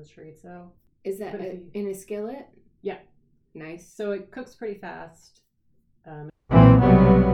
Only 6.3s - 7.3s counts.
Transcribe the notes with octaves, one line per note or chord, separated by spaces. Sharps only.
B1 A#2 E3 C4
B1 C3 F#3 G3 B3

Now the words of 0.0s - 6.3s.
the chorizo. Is that a- you- in a skillet? Yeah. Nice. So it cooks pretty fast. Um,